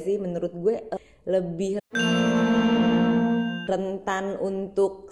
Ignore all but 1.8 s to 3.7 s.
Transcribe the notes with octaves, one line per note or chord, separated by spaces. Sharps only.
F3 A3 A#3 D4 G6 F7